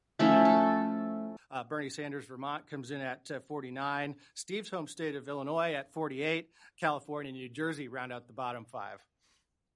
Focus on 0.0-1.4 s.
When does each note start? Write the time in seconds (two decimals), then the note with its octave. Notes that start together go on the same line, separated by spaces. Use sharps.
0.19 F3 A3 C#4 E4 A4
0.45 A4